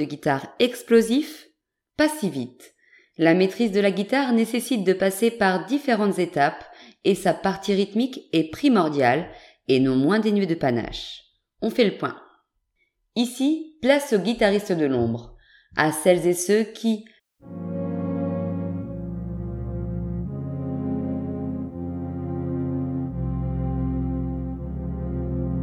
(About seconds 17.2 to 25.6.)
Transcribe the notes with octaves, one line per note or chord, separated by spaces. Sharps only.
G2 F3 A#3 C#4
C2 A#2 F3
F2 C#3 G#3 C4
F2 C#3 F3 C4
C2 C3 F3 C4
C#2 C3 F3 C4